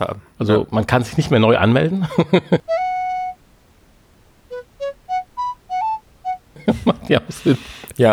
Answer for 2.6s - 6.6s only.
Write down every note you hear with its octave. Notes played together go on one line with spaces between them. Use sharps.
E5
F#5
B4
C#5
F#5
B5
F#5
A5
F#5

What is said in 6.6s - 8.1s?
ja, ja